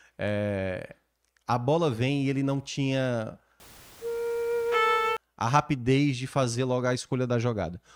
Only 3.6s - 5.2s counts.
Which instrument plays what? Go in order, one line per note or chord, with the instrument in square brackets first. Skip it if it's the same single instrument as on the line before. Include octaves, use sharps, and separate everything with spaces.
[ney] A#4
[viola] A4